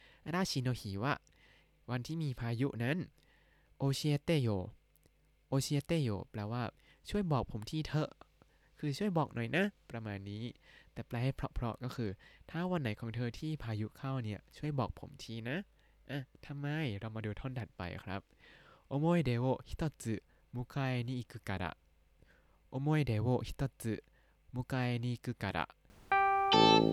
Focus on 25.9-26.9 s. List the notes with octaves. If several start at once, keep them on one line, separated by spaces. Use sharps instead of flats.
G4 G5
A1 A4